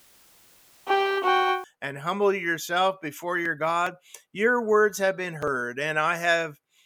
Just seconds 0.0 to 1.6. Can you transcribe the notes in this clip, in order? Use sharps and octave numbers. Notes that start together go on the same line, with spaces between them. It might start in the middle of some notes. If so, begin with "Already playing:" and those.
G4 G5
F#4 G5